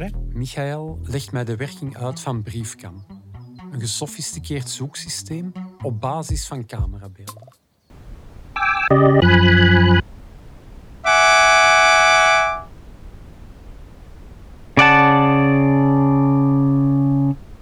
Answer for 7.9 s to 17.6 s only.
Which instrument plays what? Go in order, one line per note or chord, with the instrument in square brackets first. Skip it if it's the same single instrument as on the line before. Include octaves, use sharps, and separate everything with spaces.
[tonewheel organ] G5 G#5 D6 E6
C#3 G4 D5 D#5
F#2 F3 G#5 B5 F#6
[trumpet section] E5 F#5 G#5 D6
[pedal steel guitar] C#3 D5 F#5 A5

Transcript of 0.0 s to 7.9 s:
Hè. Michael legt mij de werking uit van Briefcam. Een gesofisticeerd zoeksysteem op basis van camerabeelden.